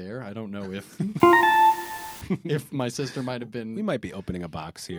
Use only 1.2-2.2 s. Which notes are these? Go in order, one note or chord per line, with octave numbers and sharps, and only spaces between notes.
F4
A#5
A5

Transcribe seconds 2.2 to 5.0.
if my sister might have been We might be opening a box here.